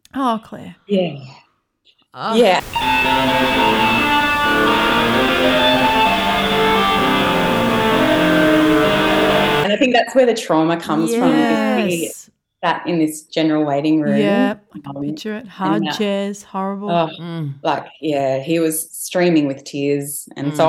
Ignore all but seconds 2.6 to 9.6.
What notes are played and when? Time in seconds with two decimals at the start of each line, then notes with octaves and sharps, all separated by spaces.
2.76 A#5
2.82 C3 A5
3.04 C3 A#5
3.28 C4 A5
3.44 A5
3.51 A2
3.59 A#5
3.74 A#2 A5
3.98 D4
4.21 D4
4.44 A2
4.66 D4 A#4
4.90 A#2
4.98 D#4
5.06 F4
5.13 C4 G4
5.28 F4
5.37 C4
5.44 D#5
5.59 C3 A5
5.76 G5
5.82 A3 A5
6.05 G3 F5
6.28 D3 F5
6.52 G2 A4
6.75 G2 G4
6.98 C3 D4
7.21 F3
7.44 A#2
7.68 A3
7.91 C3 D#4
8.14 F3
8.37 D3
8.60 D3
8.83 G3 D#4
9.06 D3
9.30 D4 F4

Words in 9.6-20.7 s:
And I think that's where the trauma comes from. Sat in this general waiting room. Yeah, I can um, picture it. Hard that- chairs, horrible. Oh, Mm. like yeah he was streaming with tears and so Mm.